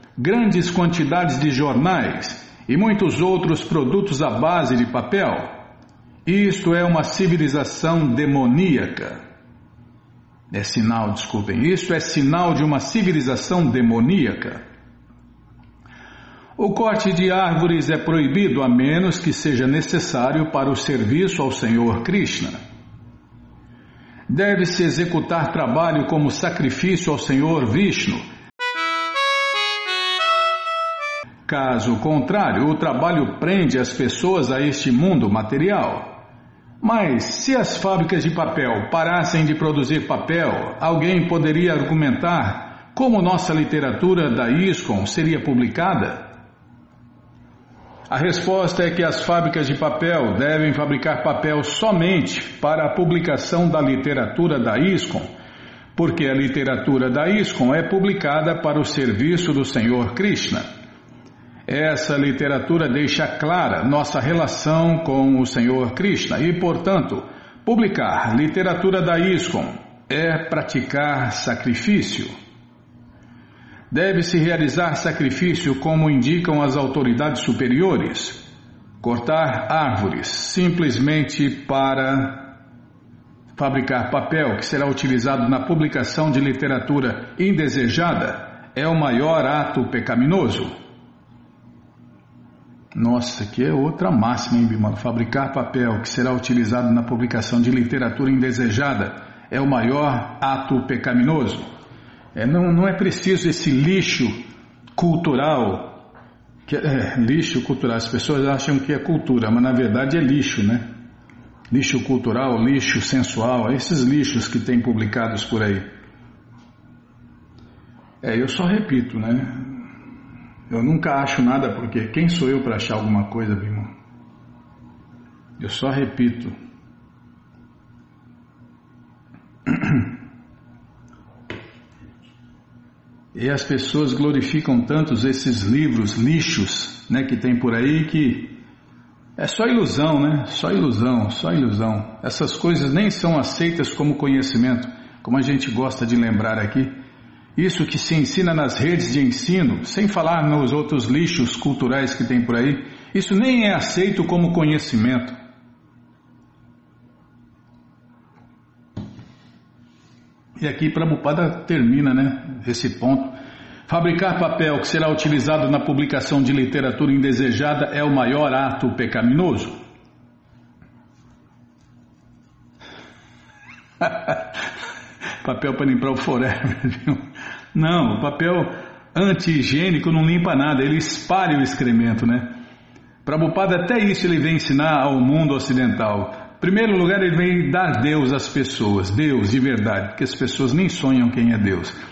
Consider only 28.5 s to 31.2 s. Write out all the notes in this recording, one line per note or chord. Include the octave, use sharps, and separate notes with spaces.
B4
E4
C#5
G#4
F#4
E5
E5
D5